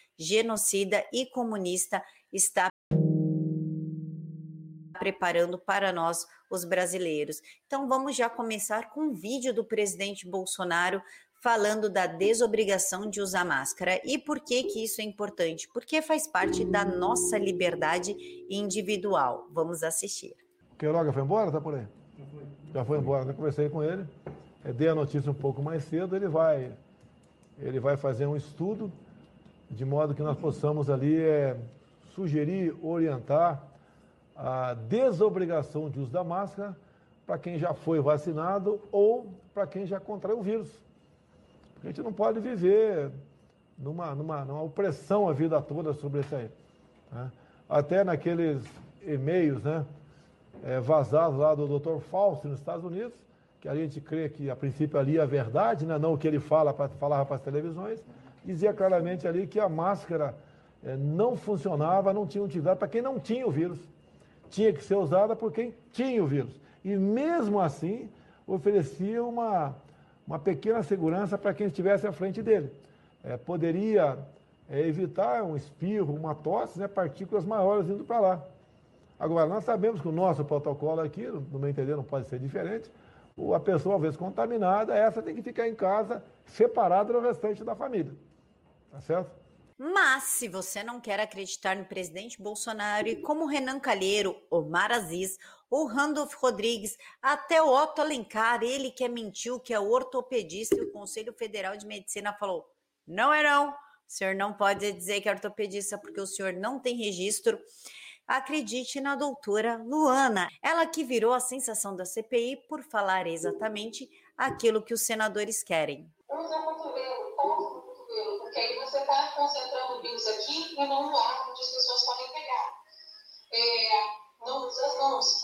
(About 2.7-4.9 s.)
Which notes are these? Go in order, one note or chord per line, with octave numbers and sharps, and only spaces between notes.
D#3 F3 G3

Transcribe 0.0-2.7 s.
genocida e comunista está